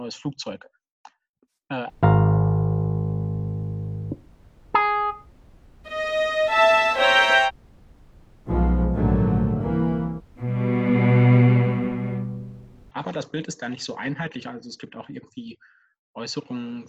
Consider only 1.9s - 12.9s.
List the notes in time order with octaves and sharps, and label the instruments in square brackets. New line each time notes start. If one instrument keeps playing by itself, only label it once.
[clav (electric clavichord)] G#1 F5 A#5
[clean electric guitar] G#4
[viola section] D#5
E5 A5
C5 C#5 E5 G5 A#5
[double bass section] B1 F3 G#3
A#1 G#2 D3 D#3 F#3 A3
C2 E3 A#3
[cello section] B2 G3